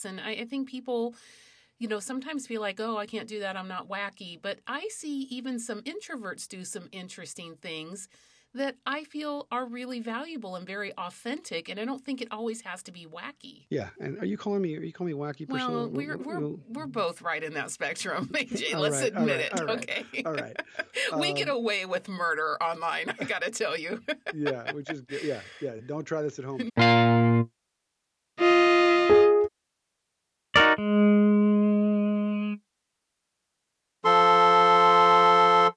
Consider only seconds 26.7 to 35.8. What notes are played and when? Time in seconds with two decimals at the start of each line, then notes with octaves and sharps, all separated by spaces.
26.77 A#2 F4 F5
28.40 F4 D#5
29.10 G#4
30.56 D#4 F#4 A#4 D5
30.78 G#3
34.05 F3 A4 C6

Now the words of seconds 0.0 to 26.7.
And I, I think people you know, sometimes feel like, oh, I can't do that. I'm not wacky. But I see even some introverts do some interesting things that I feel are really valuable and very authentic. And I don't think it always has to be wacky. yeah, and are you calling me? Are you calling me wacky? Priscilla? Well, we're we're we're both right in that spectrum, AJ. Let's right, admit right, it, all right, okay? all right. we Um, get away with murder online. I got to tell you. yeah, which is good. Yeah, yeah. Don't try this at home. kids.